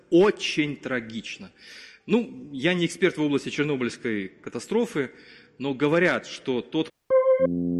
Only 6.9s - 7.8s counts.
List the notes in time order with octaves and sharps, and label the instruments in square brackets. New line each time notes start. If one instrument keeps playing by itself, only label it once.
[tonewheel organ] C5
[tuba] F2